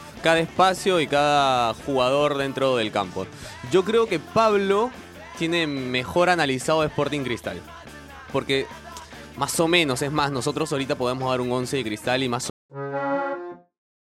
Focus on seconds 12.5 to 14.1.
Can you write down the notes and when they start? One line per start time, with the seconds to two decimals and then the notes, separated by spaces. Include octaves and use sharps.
12.72 C#3
12.92 C#4
13.11 F3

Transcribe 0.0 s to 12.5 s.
cada espacio y cada jugador dentro del campo. Yo creo que Pablo tiene mejor analizado Sporting Cristal. Porque más o menos, es más, nosotros ahorita podemos dar un 11 de Cristal y más